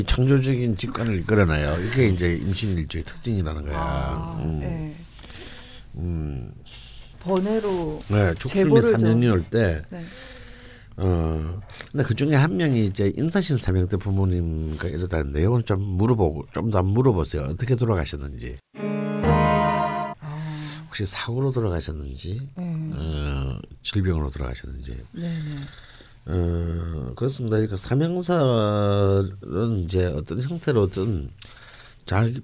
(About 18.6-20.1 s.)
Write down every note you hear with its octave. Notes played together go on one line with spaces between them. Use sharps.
D3 G#3
D#2 D#3 A#3 D#4 F4 B5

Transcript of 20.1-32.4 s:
아, 혹시 사고로 돌아가셨는지, 네. 어, 질병으로 돌아가셨는지. 네네. 어, 그렇습니다. 그러니까 사명사는 이제 어떤 형태로든 자기